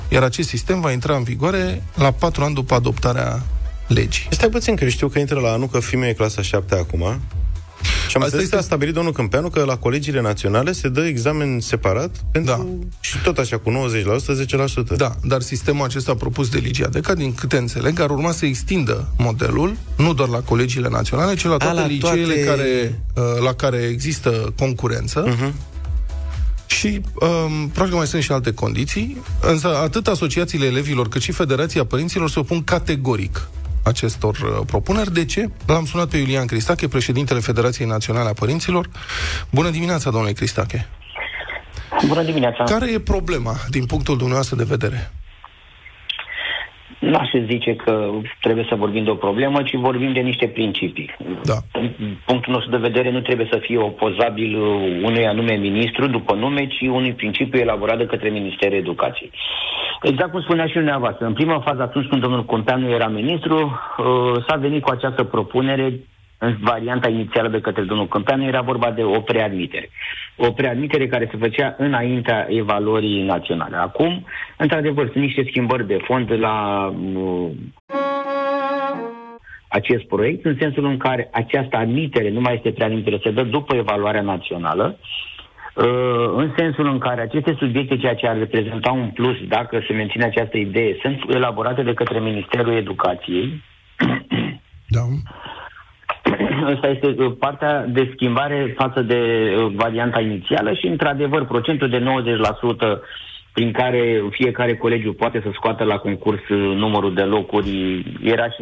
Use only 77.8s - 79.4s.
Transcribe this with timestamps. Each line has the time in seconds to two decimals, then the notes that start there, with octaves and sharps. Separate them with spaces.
77.91 C#4
78.27 C#4
78.96 A#3